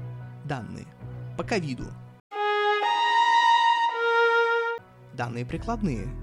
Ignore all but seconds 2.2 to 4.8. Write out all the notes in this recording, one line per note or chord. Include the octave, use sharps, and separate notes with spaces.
G#4
A#5 B5
A#4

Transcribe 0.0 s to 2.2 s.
данные по ковиду.